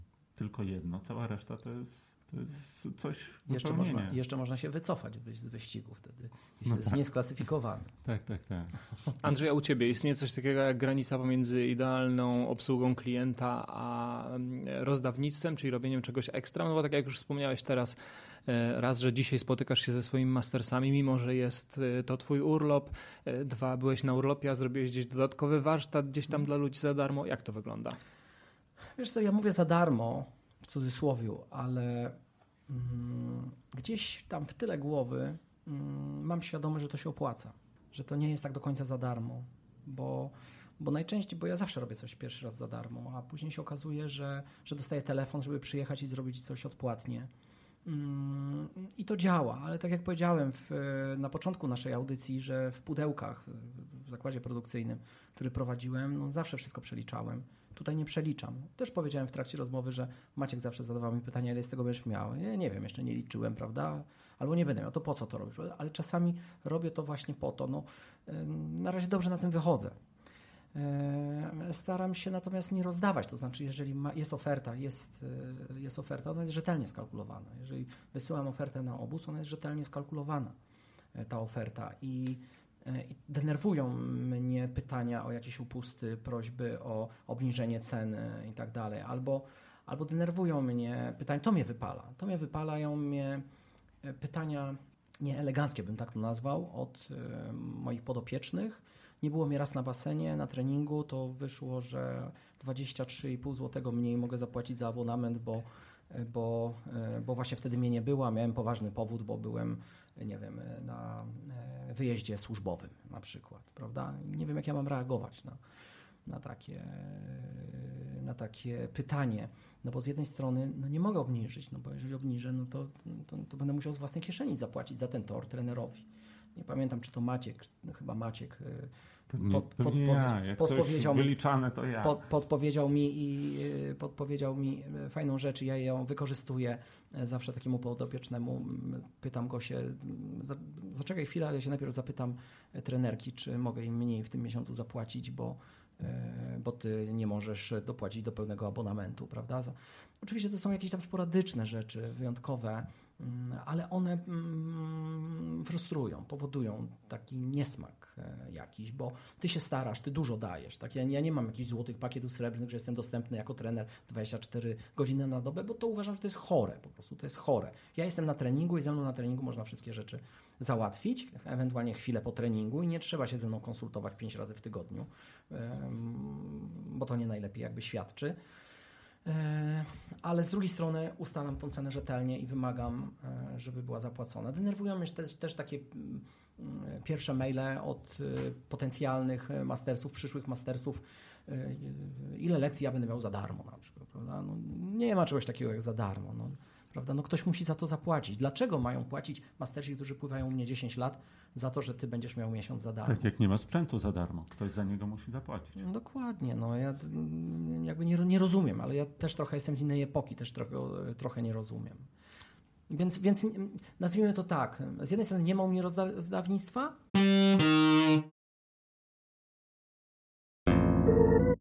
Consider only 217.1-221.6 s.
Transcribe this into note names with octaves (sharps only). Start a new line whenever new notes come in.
G3
D#3
A1 F2
A4 A#4
B4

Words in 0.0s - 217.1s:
tylko jedno. Cała reszta to jest to jest coś jeszcze można, jeszcze można się wycofać z wyścigu wtedy. No jest tak. niesklasyfikowany. Tak, tak, tak. Andrzej, a u Ciebie istnieje coś takiego jak granica pomiędzy idealną obsługą klienta a mm, rozdawnictwem, czyli robieniem czegoś ekstra? No bo tak jak już wspomniałeś teraz, e, raz, że dzisiaj spotykasz się ze swoimi mastersami, mimo że jest e, to Twój urlop, e, dwa, byłeś na urlopie, a zrobiłeś gdzieś dodatkowy warsztat gdzieś tam dla ludzi za darmo. Jak to wygląda? Wiesz co, ja mówię za darmo, w cudzysłowie, ale mm, gdzieś tam w tyle głowy mm, mam świadomość, że to się opłaca, że to nie jest tak do końca za darmo, bo, bo najczęściej, bo ja zawsze robię coś pierwszy raz za darmo, a później się okazuje, że, że dostaję telefon, żeby przyjechać i zrobić coś odpłatnie. Mm, I to działa, ale tak jak powiedziałem w, na początku naszej audycji, że w pudełkach, w zakładzie produkcyjnym, który prowadziłem, no zawsze wszystko przeliczałem. Tutaj nie przeliczam. Też powiedziałem w trakcie rozmowy, że Maciek zawsze zadawał mi pytanie, ile z tego będziesz miał. Ja nie wiem, jeszcze nie liczyłem, prawda? Albo nie będę miał, to po co to robisz? Ale czasami robię to właśnie po to. No, na razie dobrze na tym wychodzę. Staram się natomiast nie rozdawać, to znaczy, jeżeli ma, jest oferta, jest, e, jest oferta, ona jest rzetelnie skalkulowana. Jeżeli wysyłam ofertę na obóz, ona jest rzetelnie skalkulowana, e, ta oferta. I, i denerwują mnie pytania o jakieś upusty, prośby o obniżenie ceny i tak dalej, albo, albo denerwują mnie pytania, to mnie wypala, to mnie wypalają mnie pytania nieeleganckie, bym tak to nazwał, od moich podopiecznych, nie było mnie raz na basenie, na treningu, to wyszło, że 23,5 zł mniej mogę zapłacić za abonament, bo, bo, bo właśnie wtedy mnie nie było, miałem poważny powód, bo byłem, nie wiem, na e, wyjeździe służbowym na przykład, prawda? Nie wiem, jak ja mam reagować na, na, takie, na takie pytanie. No bo z jednej strony no nie mogę obniżyć, no bo jeżeli obniżę, no to, to, to będę musiał z własnej kieszeni zapłacić za ten tor trenerowi nie pamiętam czy to Maciek, no chyba Maciek Pod, ja. Jak podpowiedział, wyliczane, to ja. Pod, podpowiedział mi i podpowiedział mi fajną rzecz i ja ją wykorzystuję zawsze takiemu podopiecznemu. Pytam go się, zaczekaj chwilę, ale ja się najpierw zapytam trenerki, czy mogę im mniej w tym miesiącu zapłacić, bo E, bo ty nie możesz dopłacić do pełnego abonamentu, prawda? Oczywiście to są jakieś tam sporadyczne rzeczy, wyjątkowe, ale one mm, frustrują, powodują taki niesmak e, jakiś, bo ty się starasz, ty dużo dajesz. Tak? Ja, ja nie mam jakichś złotych pakietów srebrnych, że jestem dostępny jako trener 24 godziny na dobę, bo to uważam, że to jest chore, po prostu to jest chore. Ja jestem na treningu i ze mną na treningu można wszystkie rzeczy załatwić, ewentualnie chwilę po treningu i nie trzeba się ze mną konsultować 5 razy w tygodniu, bo to nie najlepiej jakby świadczy. E, ale z drugiej strony ustalam tą cenę rzetelnie i wymagam, e, żeby była zapłacona. Denerwują mnie też, też takie mm, pierwsze maile od e, potencjalnych mastersów, przyszłych mastersów, ile lekcji ja będę miał za darmo na przykład. Prawda? No, nie ma czegoś takiego jak za darmo. No. Prawda? No ktoś musi za to zapłacić. Dlaczego mają płacić mastersi, którzy pływają u mnie 10 lat, za to, że ty będziesz miał miesiąc za darmo? Tak, jak nie ma sprzętu za darmo, ktoś za niego musi zapłacić. No, dokładnie. No, ja jakby nie, nie rozumiem, ale ja też trochę jestem z innej epoki, też trochę, trochę nie rozumiem. Więc, więc nazwijmy to tak. Z jednej strony nie ma u mnie rozdawnictwa,